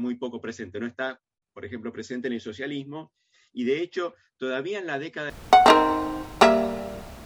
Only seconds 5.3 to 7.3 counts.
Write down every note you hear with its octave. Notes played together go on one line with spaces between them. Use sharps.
F#5
C4 D#4 A#4
G3 A#3 E5